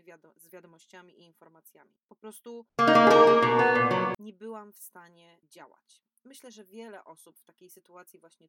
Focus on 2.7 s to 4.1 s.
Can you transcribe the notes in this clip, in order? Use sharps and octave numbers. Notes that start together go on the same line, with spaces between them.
A#3
D#4
A#3
G#4
A#3 A#4
A#3
B2
B3
A#2
F#3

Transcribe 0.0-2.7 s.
wiado z wiadomościami i informacjami. Po prostu